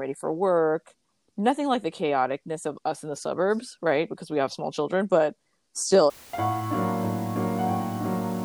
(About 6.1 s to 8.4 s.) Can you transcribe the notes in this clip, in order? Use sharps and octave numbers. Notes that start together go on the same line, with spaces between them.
F5
A2 F#5
F#3 A#3 D4
A2
F#3 A#3 D4
F#5
A2 G5
F#3 A#3 D4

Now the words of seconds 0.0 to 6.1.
ready for work. Nothing like the chaoticness of us in the suburbs right? Because we have small children but still